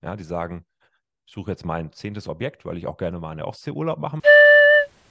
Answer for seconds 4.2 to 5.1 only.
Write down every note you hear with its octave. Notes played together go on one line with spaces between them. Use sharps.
D5